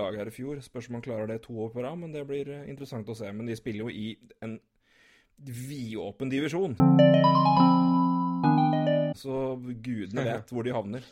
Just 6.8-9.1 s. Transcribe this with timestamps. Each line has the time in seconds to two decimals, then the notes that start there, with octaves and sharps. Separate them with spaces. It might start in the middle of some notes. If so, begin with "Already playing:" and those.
Already playing: D3 F3 C4
6.99 D5
7.14 D#5
7.24 B5
7.35 C6
7.45 G#5
7.57 F3 C4 B5
8.44 D#3 B3 D4 G#5
8.58 G5
8.73 D#5
8.87 D5